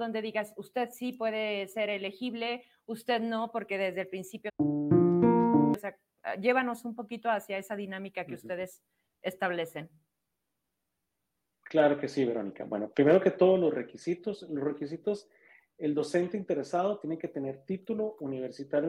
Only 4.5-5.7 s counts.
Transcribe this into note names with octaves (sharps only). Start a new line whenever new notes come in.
D3
F3
A#3
D3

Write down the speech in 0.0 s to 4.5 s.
donde digas, usted sí puede ser elegible, usted no, porque desde el principio,